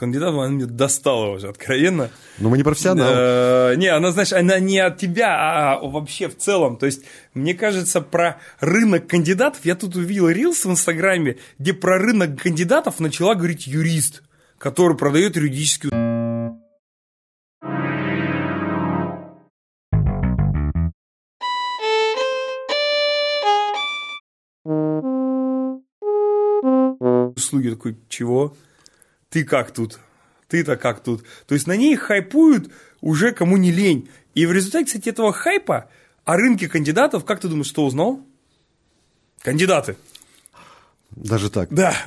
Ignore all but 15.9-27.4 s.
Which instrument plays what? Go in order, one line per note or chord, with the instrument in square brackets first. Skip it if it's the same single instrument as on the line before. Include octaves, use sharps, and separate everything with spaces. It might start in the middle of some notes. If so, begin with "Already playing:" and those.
[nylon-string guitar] A#2
[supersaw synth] G2 C#3 F3 D#4 E4
[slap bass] G#1
F#1
B1
G1
D2
E2
[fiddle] B5
A4
C5
D5
G#4
D6
[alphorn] D#3
C4
G#4
C4
B2